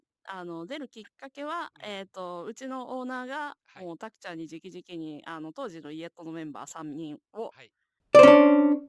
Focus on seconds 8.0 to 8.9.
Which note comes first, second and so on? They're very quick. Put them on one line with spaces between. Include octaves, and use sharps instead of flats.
D5 C5 C#4 D4